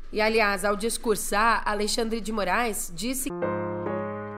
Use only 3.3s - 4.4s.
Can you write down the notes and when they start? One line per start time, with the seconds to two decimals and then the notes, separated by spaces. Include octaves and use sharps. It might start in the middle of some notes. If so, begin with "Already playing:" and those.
Already playing: F3
3.42 G#2 C5
3.86 G#3 C#5